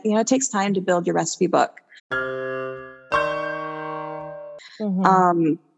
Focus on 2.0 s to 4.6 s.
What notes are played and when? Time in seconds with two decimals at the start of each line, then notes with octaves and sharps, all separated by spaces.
2.12 C3 F6 G#6
3.12 D#3 D5 C6 C#6 G6